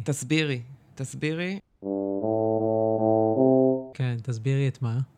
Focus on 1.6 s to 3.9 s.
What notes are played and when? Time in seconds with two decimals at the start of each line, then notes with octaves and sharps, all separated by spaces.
1.83 G2
2.21 A2
2.59 A2
2.98 A2
3.36 C3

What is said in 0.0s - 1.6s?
תסבירי, תסבירי.